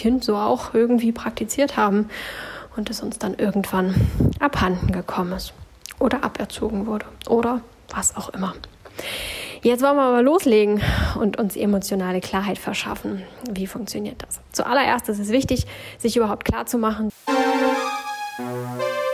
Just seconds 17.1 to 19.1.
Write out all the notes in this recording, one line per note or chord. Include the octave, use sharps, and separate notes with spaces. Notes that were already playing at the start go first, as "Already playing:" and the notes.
C4 C#4 A#4 C5 G5 A5
G#5 D6 D#6
G#5
B2
C5 D5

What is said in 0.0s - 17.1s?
Kind so auch irgendwie praktiziert haben und es uns dann irgendwann abhanden gekommen ist oder aberzogen wurde oder was auch immer. Jetzt wollen wir aber loslegen und uns emotionale Klarheit verschaffen. Wie funktioniert das? Zuallererst ist es wichtig, sich überhaupt klar zu machen,